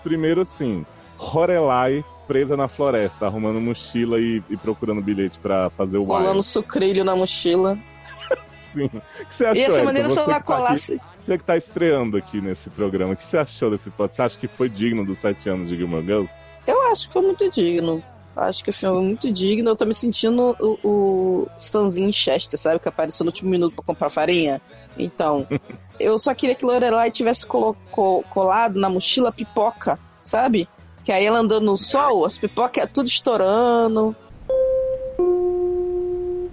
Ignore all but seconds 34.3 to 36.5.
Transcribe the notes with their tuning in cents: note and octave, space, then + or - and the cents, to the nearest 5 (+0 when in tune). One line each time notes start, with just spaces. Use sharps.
C5 +0
F4 +40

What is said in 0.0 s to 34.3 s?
Primeiro, assim, Lorelai presa na floresta, arrumando mochila e, e procurando bilhete para fazer o wild. sucrilho na mochila. Sim. O que você achou, E essa maneira só vai que tá colar aqui- Você que tá estreando aqui nesse programa, o que você achou desse plot? Você acha que foi digno dos sete anos de Gilmore Girls? Eu acho que foi muito digno. Acho que foi muito digno. Eu tô me sentindo o, o Stanzinho Chester, sabe? Que apareceu no último minuto pra comprar farinha. Então, eu só queria que Lorelai tivesse colo- co- colado na mochila pipoca, sabe? Que aí ela andando no sol, as pipocas é tudo estourando.